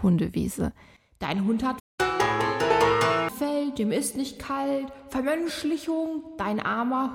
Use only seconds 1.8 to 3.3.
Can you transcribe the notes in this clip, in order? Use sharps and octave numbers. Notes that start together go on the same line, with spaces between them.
E3 F#4
A2 G#4
C4 A4
E3 A#4
A4
A2 A#4
E3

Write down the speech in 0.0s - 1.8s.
Hundewiese. Dein Hund hat